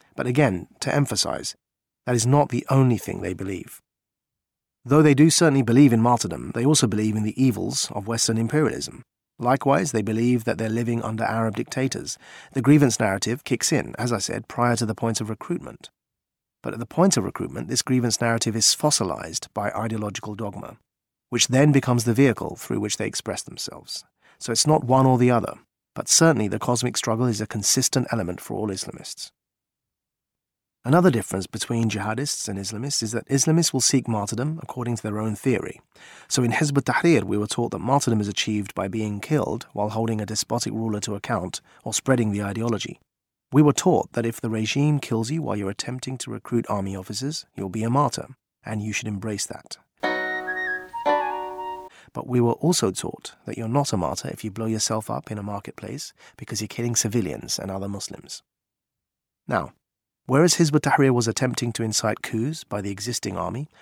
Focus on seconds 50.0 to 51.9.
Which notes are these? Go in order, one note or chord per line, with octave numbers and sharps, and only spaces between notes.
F#3 B3 D#4 F#4 A#6
G#6
A#6
G#6
A#5
D4 F#4 D5 B5
G#5
A#5
A#5